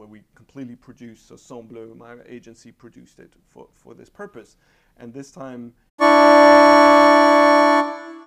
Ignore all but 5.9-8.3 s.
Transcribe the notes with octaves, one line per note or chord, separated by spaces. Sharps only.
D4 E4 D5 C#6